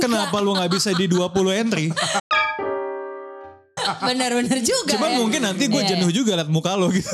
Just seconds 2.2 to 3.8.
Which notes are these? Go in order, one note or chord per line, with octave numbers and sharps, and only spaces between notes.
D#5 A5 D#6 G#6 D7
C#4 D#4 G4